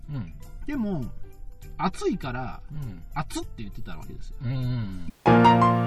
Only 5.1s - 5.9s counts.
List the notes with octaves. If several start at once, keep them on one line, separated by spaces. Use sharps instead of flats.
A#2 F3 A#3 F4 G#5
A#5
C6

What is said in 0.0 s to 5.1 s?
うん。でも、暑いから、うん。暑って言ってたわけですよ。うんうん。